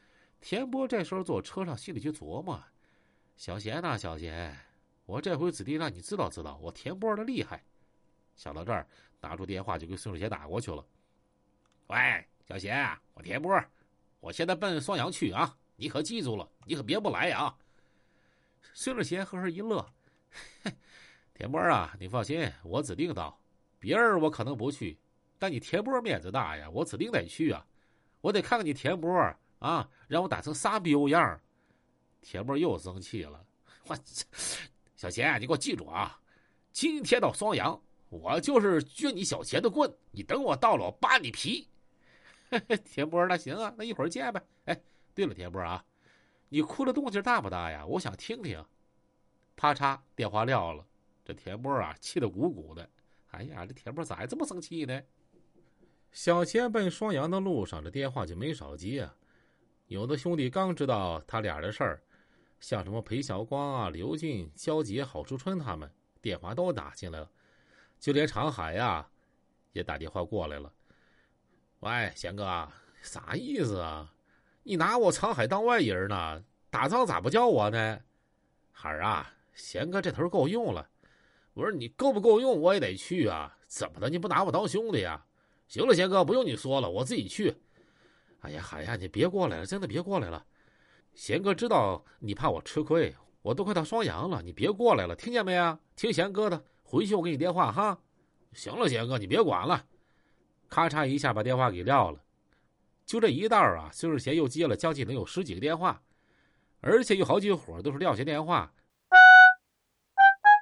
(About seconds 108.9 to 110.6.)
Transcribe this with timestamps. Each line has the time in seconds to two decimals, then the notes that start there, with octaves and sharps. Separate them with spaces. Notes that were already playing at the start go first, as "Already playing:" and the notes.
109.13 F#5
110.19 G5
110.45 G#5